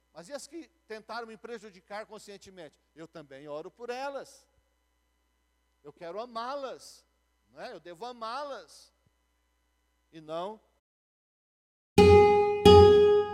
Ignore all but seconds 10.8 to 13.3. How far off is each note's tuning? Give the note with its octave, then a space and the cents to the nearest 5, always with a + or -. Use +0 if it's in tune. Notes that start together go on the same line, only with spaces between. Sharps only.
G#4 -10
G#4 -5